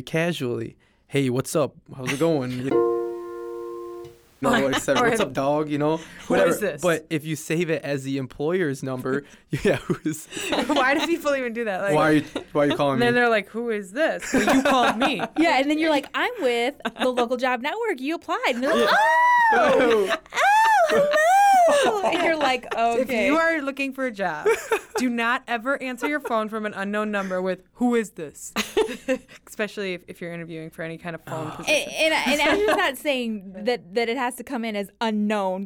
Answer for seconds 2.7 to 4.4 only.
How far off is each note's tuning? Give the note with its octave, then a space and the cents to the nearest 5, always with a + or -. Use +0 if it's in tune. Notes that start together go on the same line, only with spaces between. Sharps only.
F4 +5 A#4 +0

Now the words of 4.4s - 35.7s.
know, like, said, what's up, dog? You know, whatever. is this? But if you save it as the employer's number, yeah, who's, why do people even do that like why are you why are you calling and me? then they're like who is this well, you called me yeah, and then you're like, I'm with the local job network. You applied. And they're like, oh, oh, oh. Hello. And you're like, okay. if you are looking for a job do not ever answer your phone from an unknown number with who is this especially if, if you're interviewing for any kind of phone position and, and, and Andrew's not saying that, that it has to come in as unknown,